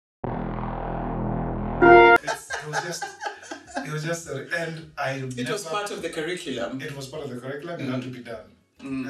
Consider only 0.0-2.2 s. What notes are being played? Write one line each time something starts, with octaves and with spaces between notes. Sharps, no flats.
E1
C#4 F4 A#4 F5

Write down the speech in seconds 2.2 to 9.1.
It's, it was just, it was just, a, and I It never, was part of the curriculum. it was part of the curriculum, it mm-hmm. had to be done. Mm-hmm.